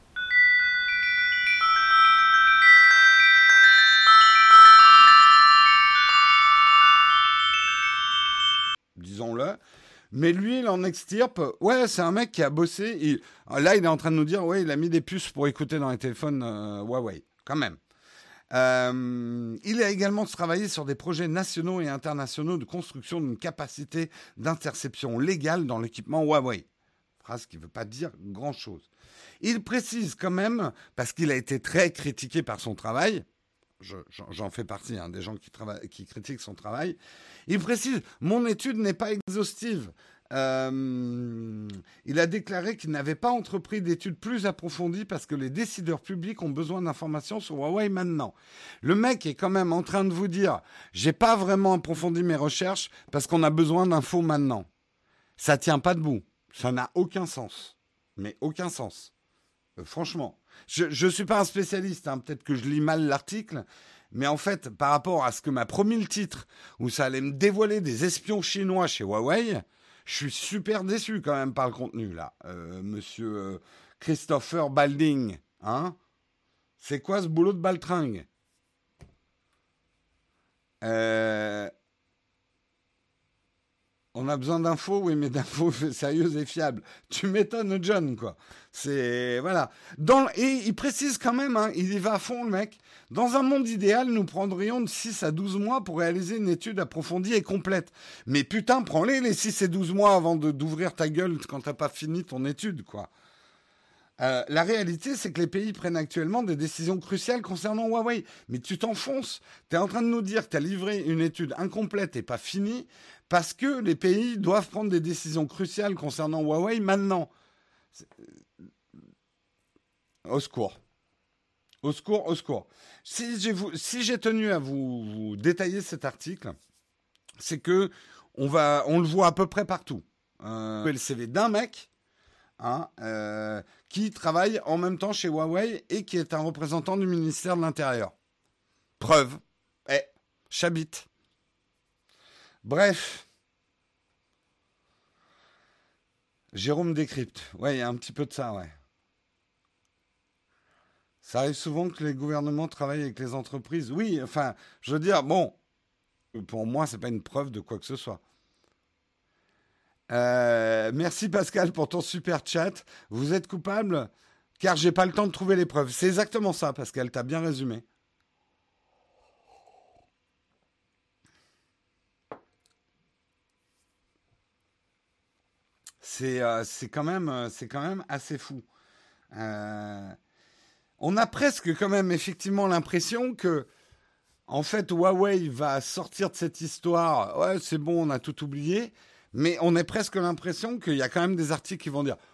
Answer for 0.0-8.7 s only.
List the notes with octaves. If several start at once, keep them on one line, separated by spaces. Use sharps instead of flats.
F#6
B6
B6
F#6
F#6
D7
D7
F#6
F#7
D7
E6
G6
E6
D7
G6
G6
D7
B6
G6
G6
G6
D7
G6
G6
A6
A6
A6
E6
F#7
D7
E6
A6
D6
D6
A6
A6
D6
D6
C#7
C#7
F#6
D6
C#7
D6
D6
D6
F#6
D6
G7
E7
G7
E7
G6
C#7
G7
G7
E7
G7
E7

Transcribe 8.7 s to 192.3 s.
disons-le. Mais lui, il en extirpe. Ouais, c'est un mec qui a bossé. là, il est en train de nous dire, ouais, il a mis des puces pour écouter dans les téléphones euh, Huawei, quand même. Euh, il a également travaillé sur des projets nationaux et internationaux de construction d'une capacité d'interception légale dans l'équipement Huawei. Phrase qui ne veut pas dire grand-chose. Il précise quand même, parce qu'il a été très critiqué par son travail, j'en fais partie, hein, des gens qui, critiquent son travail. Il précise, mon étude n'est pas exhaustive. Euh, il a déclaré qu'il n'avait pas entrepris d'études plus approfondies parce que les décideurs publics ont besoin d'informations sur Huawei maintenant. Le mec est quand même en train de vous dire, j'ai pas vraiment approfondi mes recherches parce qu'on a besoin d'infos maintenant. Ça tient pas debout. Ça n'a aucun sens. Mais aucun sens. Euh, franchement. Je ne suis pas un spécialiste, hein, peut-être que je lis mal l'article, mais en fait, par rapport à ce que m'a promis le titre, où ça allait me dévoiler des espions chinois chez Huawei, je suis super déçu quand même par le contenu là, euh, Monsieur euh, Christopher Balding, hein. C'est quoi ce boulot de baltringue? Euh, on a besoin d'infos, oui, mais d'infos sérieuses et fiables. Tu m'étonnes, John, quoi. C'est voilà. Dans, et il précise quand même, hein, il y va à fond, le mec. Dans un monde idéal, nous prendrions de 6 à 12 mois pour réaliser une étude approfondie et complète. Mais putain, prends-les les 6 et 12 mois avant d'ouvrir ta gueule quand t'as pas fini ton étude, quoi. Euh, la réalité, c'est que les pays prennent actuellement des décisions cruciales concernant Huawei. Mais tu t'enfonces. Tu es en train de nous dire que tu as livré une étude incomplète et pas finie parce que les pays doivent prendre des décisions cruciales concernant Huawei maintenant. Euh, au secours. Au secours, au secours. Si j'ai tenu à vous, détailler cet article, c'est que on, va, on le voit à peu près partout. Euh, le CV d'un mec Hein, euh, qui travaille en même temps chez Huawei et qui est un représentant du ministère de l'Intérieur. Preuve. Eh, Chabit. Bref. Jérôme décrypte. Ouais, il y a un petit peu de ça, ouais. Ça arrive souvent que les gouvernements travaillent avec les entreprises. Oui, enfin, je veux dire, bon, pour moi, c'est pas une preuve de quoi que ce soit. Euh, merci Pascal pour ton super chat. Vous êtes coupable car j'ai pas le temps de trouver les preuves. C'est exactement ça, Pascal. T'as bien résumé. C'est euh, quand même euh, quand même assez fou. on a presque quand même effectivement l'impression que en fait, Huawei va sortir de cette histoire. Ouais, c'est bon, on a tout oublié. Mais on a presque l'impression qu'il y a quand même des articles qui vont dire